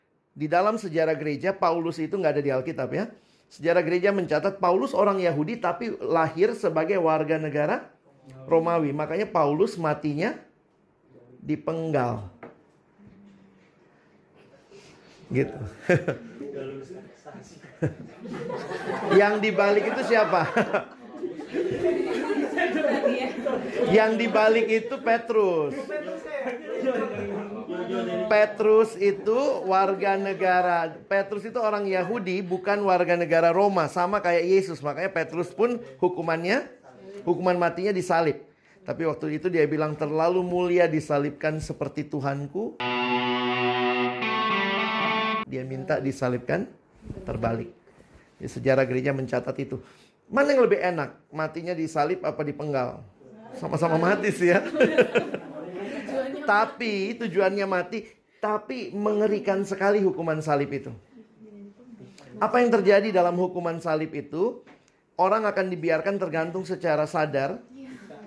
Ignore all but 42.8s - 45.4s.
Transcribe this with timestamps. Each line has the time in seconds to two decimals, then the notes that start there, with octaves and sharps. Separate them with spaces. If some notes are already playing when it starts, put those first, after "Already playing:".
Already playing: B2
44.22 A3
44.51 G3
44.79 A3
45.01 G3
45.06 A3